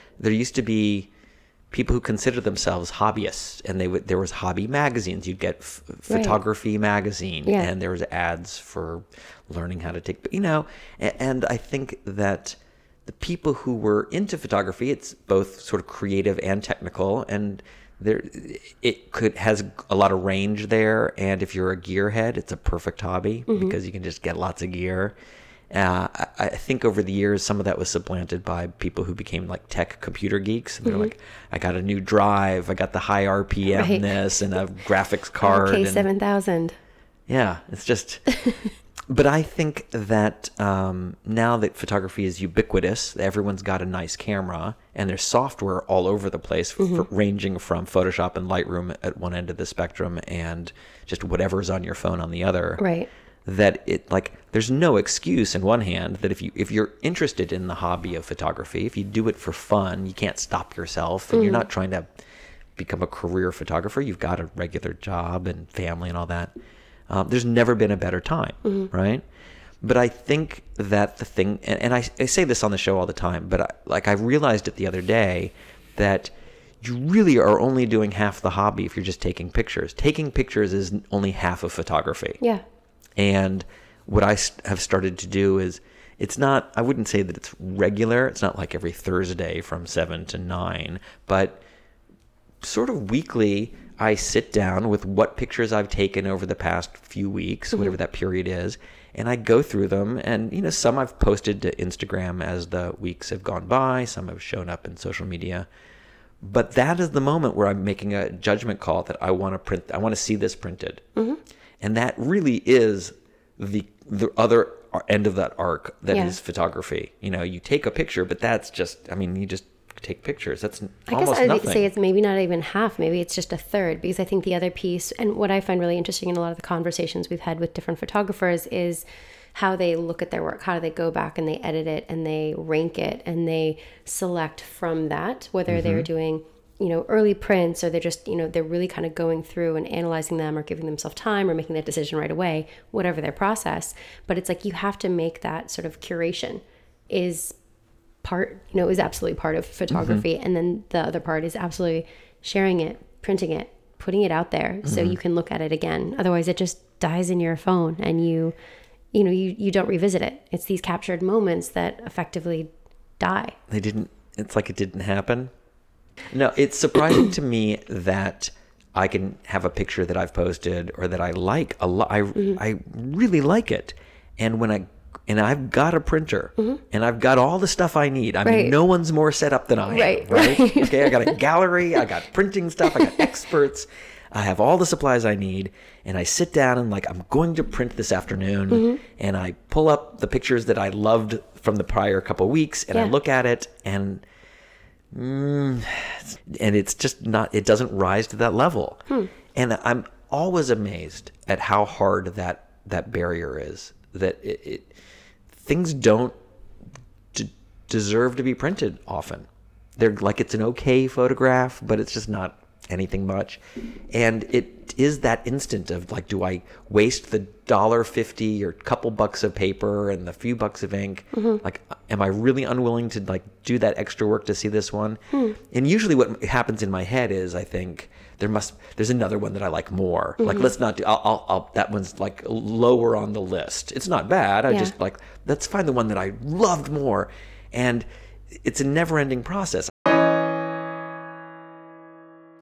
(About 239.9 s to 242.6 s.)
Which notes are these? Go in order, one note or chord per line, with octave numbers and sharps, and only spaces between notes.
E3 C#4 D#5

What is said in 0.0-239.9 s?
there used to be people who considered themselves hobbyists, and they would there was hobby magazines. You'd get f- photography magazine, Yeah. and there was ads for learning how to take. You know, and, and I think that the people who were into photography, it's both sort of creative and technical, and there it could has a lot of range there. And if you're a gearhead, it's a perfect hobby because you can just get lots of gear. Uh, I, I think over the years, some of that was supplanted by people who became like tech computer geeks. And they're like, I got a new drive, I got the high RPM Right. this, and a graphics card. k7000 yeah, it's just. but I think that um, now that photography is ubiquitous, everyone's got a nice camera, and there's software all over the place, for, ranging from Photoshop and Lightroom at one end of the spectrum, and just whatever's on your phone on the other. Right. That it like there's no excuse in one hand that if you if you're interested in the hobby of photography, if you do it for fun, you can't stop yourself, and you're not trying to become a career photographer. You've got a regular job and family and all that. Um, there's never been a better time, right? But I think that the thing, and, and I, I say this on the show all the time, but I, like I realized it the other day that you really are only doing half the hobby if you're just taking pictures. Taking pictures is only half of photography. Yeah. And what I have started to do is it's not, I wouldn't say that it's regular. It's not like every Thursday from seven to nine, but sort of weekly, I sit down with what pictures I've taken over the past few weeks, mm-hmm. whatever that period is, and I go through them. And, you know, some I've posted to Instagram as the weeks have gone by, some have shown up in social media. But that is the moment where I'm making a judgment call that I want to print, I want to see this printed. Mm-hmm. And that really is the the other end of that arc that is Yeah. photography. You know, you take a picture, but that's just, I mean, you just take pictures. That's I guess I'd nothing. say it's maybe not even half, maybe it's just a third, because I think the other piece, and what I find really interesting in a lot of the conversations we've had with different photographers is how they look at their work, how do they go back and they edit it and they rank it and they select from that, whether Mm-hmm. they're doing you know early prints or they're just you know they're really kind of going through and analyzing them or giving themselves time or making that decision right away whatever their process but it's like you have to make that sort of curation is part you know is absolutely part of photography Mm-hmm. and then the other part is absolutely sharing it printing it putting it out there so Mm-hmm. you can look at it again otherwise it just dies in your phone and you you know you, you don't revisit it it's these captured moments that effectively die they didn't it's like it didn't happen no it's surprising to me that i can have a picture that i've posted or that i like a lot i Mm-hmm. i really like it and when i and i've got a printer and i've got all the stuff i need i mean Mm-hmm. Right. no one's more set up than i am Right, right, right. okay i got a gallery i got printing stuff i got experts I have all the supplies I need, and I sit down and like I'm going to print this afternoon, Mm-hmm. and I pull up the pictures that I loved from the prior couple weeks, and I look at it, and mm, and it's just not. It doesn't rise to that level, and I'm always amazed at how hard that that barrier is. That it, it things don't d- deserve to be printed often. They're like it's an okay photograph, but it's just not anything much. And it is that instant of like, do I waste the dollar fifty or couple bucks of paper and the few bucks of ink? Mm-hmm. Like, am I really unwilling to like do that extra work to see this one? Hmm. And usually, what happens in my head is, I think there must there's another one that I like more. Like, mm-hmm. let's not do. I'll, I'll, I'll that one's like lower on the list. It's not bad. I Yeah. just like let's find the one that I loved more. And it's a never-ending process.